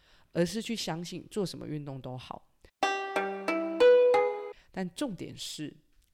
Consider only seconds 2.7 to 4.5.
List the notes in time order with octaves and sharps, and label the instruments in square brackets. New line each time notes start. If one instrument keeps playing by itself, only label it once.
[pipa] G4
G3
E4
B4
G#4